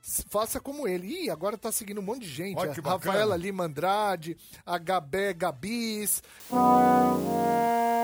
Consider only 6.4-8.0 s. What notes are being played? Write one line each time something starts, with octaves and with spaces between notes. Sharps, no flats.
F#2 D#3 G#3 B3
A#3